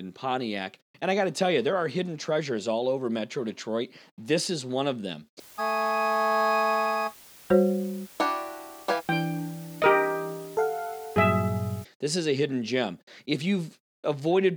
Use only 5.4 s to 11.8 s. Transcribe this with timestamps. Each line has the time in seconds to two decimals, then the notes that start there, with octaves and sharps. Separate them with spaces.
5.58 A3 G#5 D#6
7.50 G3 F#4 C5 C#5
8.20 D4 E4 F#4 G4
8.88 E3 G4 B4 F5 G#5
9.09 E3 D4 G5
9.82 G4 A#4 D#5
10.57 A4 F5 F#5
11.16 G2 A#2 F#3 G#4 E5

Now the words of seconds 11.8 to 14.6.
This is a hidden gem. If you've avoided